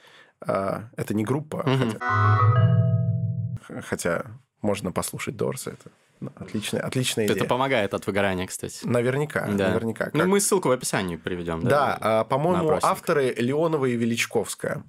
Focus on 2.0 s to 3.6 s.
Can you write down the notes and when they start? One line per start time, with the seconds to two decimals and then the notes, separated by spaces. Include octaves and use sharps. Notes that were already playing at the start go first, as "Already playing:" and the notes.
Already playing: B3 F#4 B4 E5
2.09 G#2
2.25 A2
2.40 B2
2.56 E3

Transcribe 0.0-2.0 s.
Э, Это не группа, Мгм.